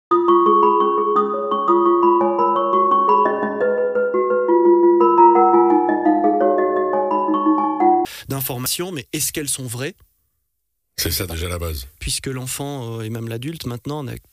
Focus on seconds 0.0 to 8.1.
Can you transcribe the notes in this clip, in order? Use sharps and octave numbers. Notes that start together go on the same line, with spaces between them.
F4 D#6
F4 C#6
G#4 C#6
G#4 B5
C#4 C#6
G#4
C#4 D#6
C#5
C#4 C#6
F4 D#6
F4 C#6
F4 B5
C#5 G#5
A#4 B5
C#5 C#6
F#4 C#6
C#4 C#6
G#4 B5
C#4 D#5
C#4 D#5
B4 D#5
B4
B4
F#4
B4
F4
F4
F4
A#4 B5
F4 A#5
A#4 F#5
F4 G#5
D#4 G#5
D#4 D#5
D#4 F5
G#4 F5
F#4 C#5
F#4 D#5
F#4 D#5
C#5 G#5
D#4 B5
D#4
C#6
D#4
G#5
D#4
F4 F#5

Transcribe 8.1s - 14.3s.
d'informations, mais est-ce qu'elles sont vraies? C'est ça déjà la base. puisque l'enfant euh, et même l'adulte maintenant n'a